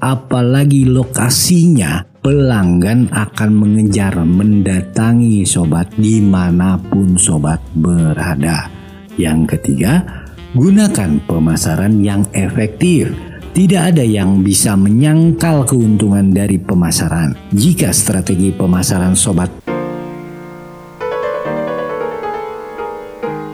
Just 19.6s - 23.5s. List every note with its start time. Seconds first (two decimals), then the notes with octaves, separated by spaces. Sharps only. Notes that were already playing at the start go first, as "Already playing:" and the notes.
19.67 D3 F3 A#3 A#4 C5
21.00 A4 B4
21.11 B4 C#5
21.22 C5 D5
21.34 B4 C#5
21.45 D#3 G3 A#3 C5 D5
21.56 C5 D5
21.67 B4 C#5
21.78 B4 C#5
21.89 A4 B4
22.01 G#4 A#4
22.11 A4
22.23 G#4
22.34 A4
22.78 G#4 A#4
23.23 D#3 G#3 G#4 A#4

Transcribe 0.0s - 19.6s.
apalagi lokasinya pelanggan akan mengejar mendatangi sobat di mana pun sobat berada. Yang ketiga, gunakan pemasaran yang efektif. Tidak ada yang bisa menyangkal keuntungan dari pemasaran. Jika strategi pemasaran sobat